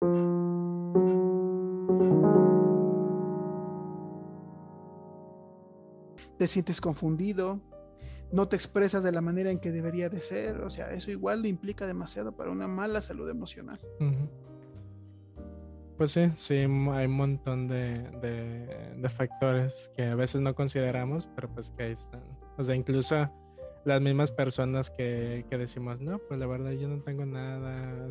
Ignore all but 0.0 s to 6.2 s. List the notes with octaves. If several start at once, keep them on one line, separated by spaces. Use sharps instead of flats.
F3
F#3
F#3
F#3
D#3
G#3
F#3